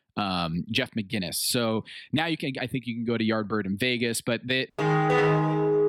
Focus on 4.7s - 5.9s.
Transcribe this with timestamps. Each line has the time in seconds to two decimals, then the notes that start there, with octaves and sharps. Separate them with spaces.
4.78 D#3 G#3
5.10 B3
5.18 D#3 G#3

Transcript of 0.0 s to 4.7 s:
um, Jeff McInnis. So now you can, I think you can go to Yardbird in Vegas, but the